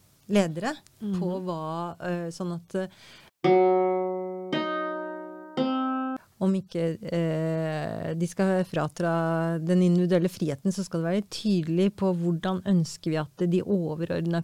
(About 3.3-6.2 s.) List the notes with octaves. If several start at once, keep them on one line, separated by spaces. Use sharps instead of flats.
F#3
D#4
C4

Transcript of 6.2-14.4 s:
om ikke uh, de skal fratra den individuelle friheten, så skal det være tydelig på hvordan ønsker vi at de overordna